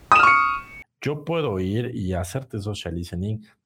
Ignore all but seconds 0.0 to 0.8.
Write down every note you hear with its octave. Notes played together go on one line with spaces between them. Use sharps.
C#6 D#6 F6 C#7 E7